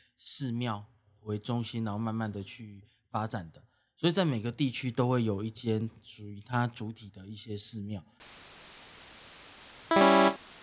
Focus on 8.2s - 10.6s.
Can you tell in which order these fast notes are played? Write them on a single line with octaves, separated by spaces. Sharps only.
E4 G3 C#4